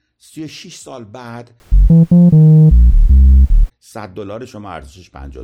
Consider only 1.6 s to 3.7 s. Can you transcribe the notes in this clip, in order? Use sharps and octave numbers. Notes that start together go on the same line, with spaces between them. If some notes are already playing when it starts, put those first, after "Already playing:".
F#1
E3
F3
D#3
A#1
D1
C2
D1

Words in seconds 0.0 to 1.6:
36 سال بعد